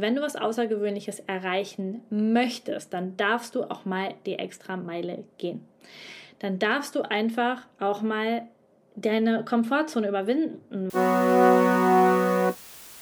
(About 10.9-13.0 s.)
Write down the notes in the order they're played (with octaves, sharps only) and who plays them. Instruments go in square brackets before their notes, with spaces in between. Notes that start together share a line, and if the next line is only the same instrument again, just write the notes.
[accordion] F#3 B3 F#4